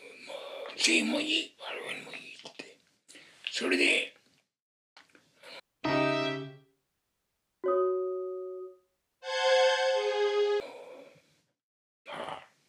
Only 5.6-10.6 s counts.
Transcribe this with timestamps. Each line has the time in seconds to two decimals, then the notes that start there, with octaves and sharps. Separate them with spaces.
5.85 C#3 D#4 G4 E5
7.64 F#4 C#5 D#6
9.20 C5 F#5 A5 G6 G#6
9.92 G#4